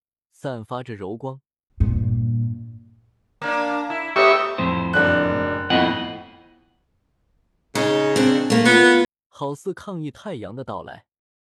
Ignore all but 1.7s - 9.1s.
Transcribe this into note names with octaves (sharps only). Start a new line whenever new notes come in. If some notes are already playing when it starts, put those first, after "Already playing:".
G2 A#2
A#3 D4
E4
A3 B3 G4 C#5 E5 C#6
F2 A2 C5
F#1 D4 F#6
F2 A2 B3 D#5 F#5
C#3 D#4
C4 D4
A3 A#3
B3 F4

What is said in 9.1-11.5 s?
好似抗议太阳的到来。